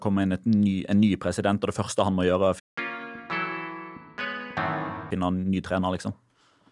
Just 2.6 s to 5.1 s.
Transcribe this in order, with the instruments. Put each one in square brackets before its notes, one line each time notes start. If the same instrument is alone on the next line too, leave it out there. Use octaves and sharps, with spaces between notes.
[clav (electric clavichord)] A#3 C#4 F4
E3 F#3 E4 A4
G#3 B3 B4 C#5
F#2 A2 D#3 E3 A3 C4